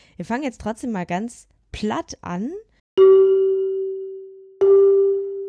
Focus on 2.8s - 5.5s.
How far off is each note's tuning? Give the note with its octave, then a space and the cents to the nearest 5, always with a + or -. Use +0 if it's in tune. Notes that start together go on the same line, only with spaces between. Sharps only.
G4 -35
G4 +10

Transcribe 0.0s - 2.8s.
Wir fangen jetzt trotzdem mal ganz platt an